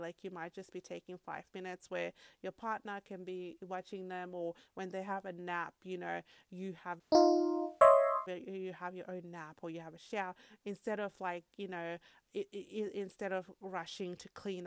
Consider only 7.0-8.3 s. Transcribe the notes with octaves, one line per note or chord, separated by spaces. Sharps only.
D#4 F4
C#5 D#5 E5 C6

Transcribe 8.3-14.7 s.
a, you have your own nap or you have a shower instead of like you know instead of rushing to clean